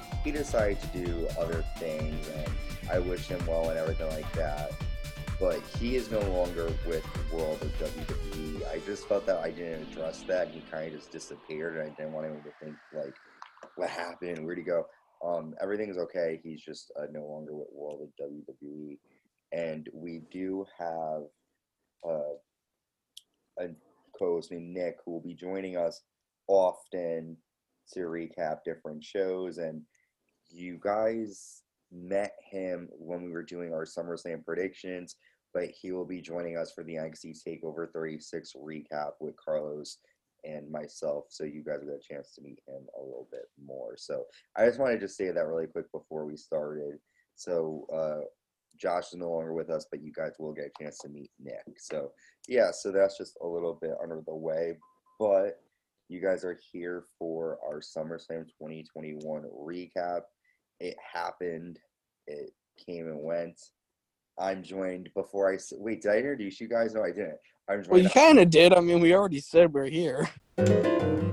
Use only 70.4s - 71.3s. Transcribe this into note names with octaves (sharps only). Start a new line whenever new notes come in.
D#2 G#2 G3 F#4 C5
F3 F#4 G#4 B4 D#5
D4 E4 F4 C5 D5
F#2 C3 D4 D#4 B4 F5
G2 F3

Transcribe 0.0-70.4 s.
he decided to do other things, and I wish him well and everything like that. But he is no longer with the World of WWE. I just felt that I didn't address that. He kind of just disappeared, and I didn't want anyone to think like, what happened? Where'd he go? Um, everything's okay. He's just uh, no longer with World of WWE, and we do have uh, a co-host named Nick who will be joining us often to recap different shows. And you guys met him when we were doing our SummerSlam predictions, but he will be joining us for the NXT Takeover 36 recap with Carlos and myself. So you guys will get a chance to meet him a little bit more. So I just wanted to say that really quick before we started. So uh, Josh is no longer with us, but you guys will get a chance to meet Nick. So yeah, so that's just a little bit under the way, but you guys are here for our SummerSlam 2021 recap. It happened. It came and went. I'm joined before I wait. Did I introduce you guys? No, I didn't. I'm joined. Well, you kind of did. I mean, we already said we're here.